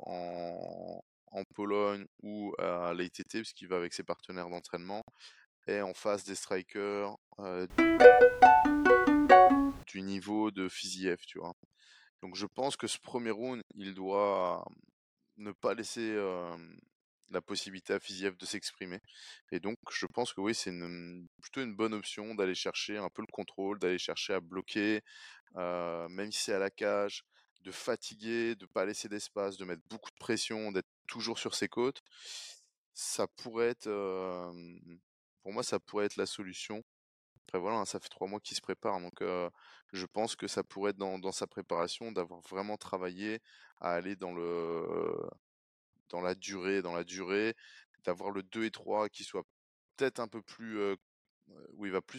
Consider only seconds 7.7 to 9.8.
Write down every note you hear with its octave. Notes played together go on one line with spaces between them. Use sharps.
E4
B4 D5 F#5
B4
F#5 A5
D4
F#4 B4
D4
F#4 C#5 F#5
C#4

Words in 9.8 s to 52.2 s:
du niveau de Fiziev, tu vois. Donc je pense que ce premier round, il doit ne pas laisser euh, la possibilité à Fiziev de s'exprimer. Et donc je pense que oui, c'est plutôt une bonne option d'aller chercher un peu le contrôle, d'aller chercher à bloquer, euh, même si c'est à la cage, de fatiguer, de pas laisser d'espace, de mettre beaucoup de pression, d'être toujours sur ses côtes. Ça pourrait être, euh, pour moi, ça pourrait être la solution. Après voilà, hein, ça fait trois mois qu'il se prépare, donc euh, je pense que ça pourrait être dans, dans sa préparation d'avoir vraiment travaillé à aller dans le dans la durée, dans la durée, d'avoir le 2 et 3 qui soit peut-être un peu plus euh, où il va plus